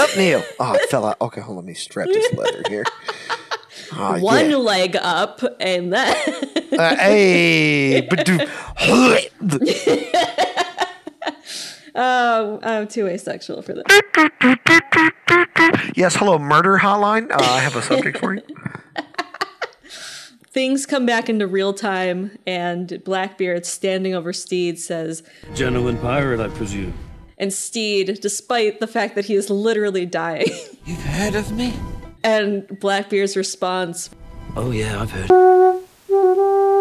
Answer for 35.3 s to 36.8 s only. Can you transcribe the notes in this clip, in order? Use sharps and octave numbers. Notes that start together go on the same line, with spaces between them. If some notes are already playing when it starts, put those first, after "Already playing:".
Already playing: F#4
G4
F#4
G4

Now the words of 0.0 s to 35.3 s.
up, kneel. Oh, it fell out. Okay, hold on. Let me strap this leather here. Oh, One yeah. leg up, and then Uh, hey, ba-doo. Oh, I'm too asexual for this. yes, hello, murder hotline. Uh, I have a subject for you. Things come back into real time, and Blackbeard, standing over Stede, says, Gentleman pirate, I presume. and Stede, despite the fact that he is literally dying. You've heard of me? And Blackbeard's response, Oh, yeah, I've heard